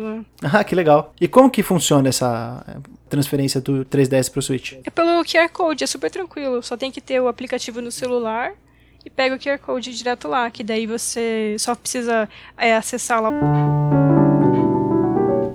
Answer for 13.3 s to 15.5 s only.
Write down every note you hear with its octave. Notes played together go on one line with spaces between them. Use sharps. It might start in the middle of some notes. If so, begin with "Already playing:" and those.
Already playing: D4
D3
D3
D3 C#4
E4
G3 D4
B2 D4
E4
B2
D4
F#3 E4
F#4
A#3 G4
C#5